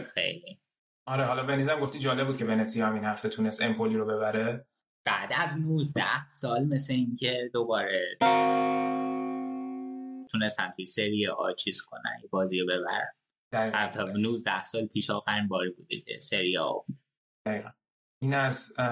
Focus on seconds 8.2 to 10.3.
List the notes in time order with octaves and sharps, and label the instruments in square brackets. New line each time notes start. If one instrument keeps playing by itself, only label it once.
[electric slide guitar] C4 F#4 [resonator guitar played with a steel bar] A#4 F5